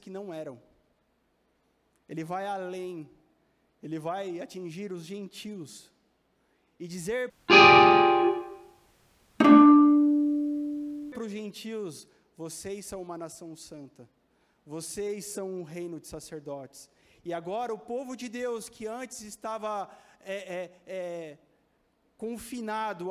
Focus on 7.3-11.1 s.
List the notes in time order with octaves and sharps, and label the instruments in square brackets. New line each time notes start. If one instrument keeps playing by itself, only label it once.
[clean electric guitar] F4 G4 G#4 D5 G#5
[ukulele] D4 D#4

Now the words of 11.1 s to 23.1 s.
para os gentios: vocês são uma nação santa. Vocês são um reino de sacerdotes. E agora o povo de Deus, que antes estava é, é, é, confinado